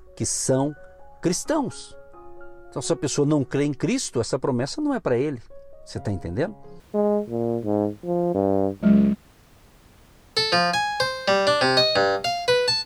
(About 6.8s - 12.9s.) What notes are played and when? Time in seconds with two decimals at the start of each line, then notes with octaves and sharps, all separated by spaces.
6.94 G#3
7.29 A#2
7.64 G#2
8.05 F3
8.34 G2
8.83 C#2 F#3 G#3
10.37 A4
10.52 F3
10.74 G#5
11.00 C5
11.28 G3
11.47 D4
11.61 C3
11.77 D#5
11.96 G2
12.24 F5
12.48 B4
12.68 A5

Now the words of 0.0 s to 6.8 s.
que são cristãos. Então, se a pessoa não crê em Cristo, essa promessa não é para ele. Você está entendendo?